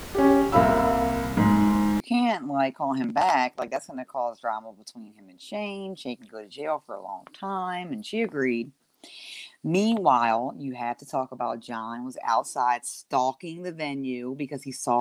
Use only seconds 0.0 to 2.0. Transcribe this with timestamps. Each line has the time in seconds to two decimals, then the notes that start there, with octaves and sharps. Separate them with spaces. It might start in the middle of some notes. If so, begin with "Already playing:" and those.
0.15 C#4 G4
0.52 C2 A#3 F5 B5 E6
1.37 G#2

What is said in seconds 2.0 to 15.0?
can't like call him back, like that's going to cause drama between him and Shane. Shane can go to jail for a long time, and she agreed. Meanwhile, you have to talk about John was outside stalking the venue because he saw